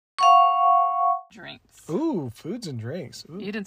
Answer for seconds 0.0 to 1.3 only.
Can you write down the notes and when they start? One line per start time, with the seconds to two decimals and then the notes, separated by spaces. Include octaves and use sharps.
0.19 F5 F#5 C#6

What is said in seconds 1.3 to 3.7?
drinks? Ooh, foods and drinks. Ooh. You didn't